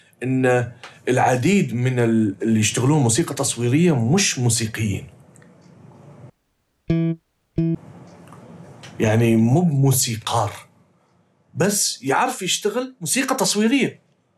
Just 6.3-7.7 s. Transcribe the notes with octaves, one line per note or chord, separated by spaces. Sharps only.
E3
E3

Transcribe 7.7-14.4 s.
يعني مو موسيقار بس يعرف يشتغل موسيقى تصويرية.